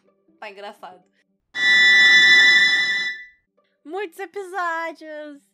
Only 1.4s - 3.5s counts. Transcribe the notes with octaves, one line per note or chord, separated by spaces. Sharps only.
A6 B6